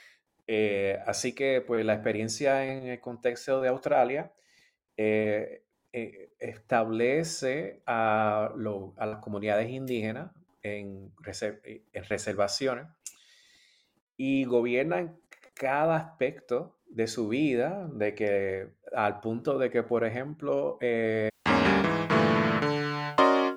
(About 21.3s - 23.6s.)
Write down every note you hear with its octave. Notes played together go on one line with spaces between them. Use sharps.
E2 G#2 A#3 C#4
D2 G3 A#3 C#4
G#2 E3
G2 A#2 D3 E3 A3
D3
C#4 F#4 A#4 D5 D#5 C6